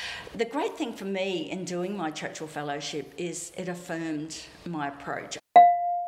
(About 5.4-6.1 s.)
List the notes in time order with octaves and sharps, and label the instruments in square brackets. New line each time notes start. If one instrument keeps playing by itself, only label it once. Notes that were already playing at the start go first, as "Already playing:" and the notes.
[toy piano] F5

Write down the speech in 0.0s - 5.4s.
the great thing for me in doing my Churchill Fellowship is it affirmed my approach.